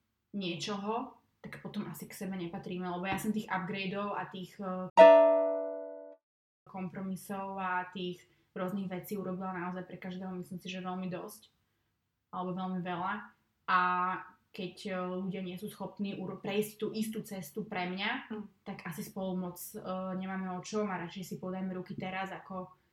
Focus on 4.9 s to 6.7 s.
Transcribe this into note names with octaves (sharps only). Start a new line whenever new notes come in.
D4 B4 E5 A#5